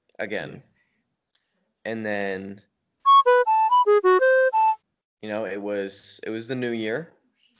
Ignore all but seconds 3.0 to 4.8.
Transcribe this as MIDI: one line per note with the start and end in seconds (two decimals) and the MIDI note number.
3.06 3.20 85
3.26 3.42 71
3.46 3.70 81
3.70 3.82 83
3.86 3.98 68
4.04 4.20 66
4.20 4.48 72
4.53 4.70 81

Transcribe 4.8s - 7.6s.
you know, it was it was the new year.